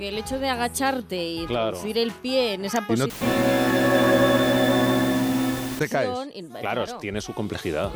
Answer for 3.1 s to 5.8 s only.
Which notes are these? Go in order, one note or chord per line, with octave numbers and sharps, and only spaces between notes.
B2 C4 E4 C#5 A6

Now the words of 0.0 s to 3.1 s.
que el hecho de agacharte y Claro. el pie en esa Y no posición.